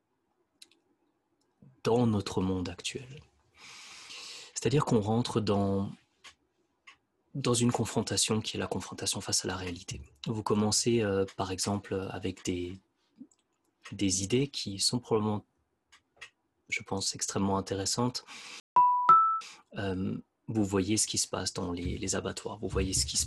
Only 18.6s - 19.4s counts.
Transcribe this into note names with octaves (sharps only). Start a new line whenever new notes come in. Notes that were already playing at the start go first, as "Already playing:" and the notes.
B5
E6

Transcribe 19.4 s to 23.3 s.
Euh, vous voyez ce qui se passe dans les, abattoirs, vous voyez ce qui se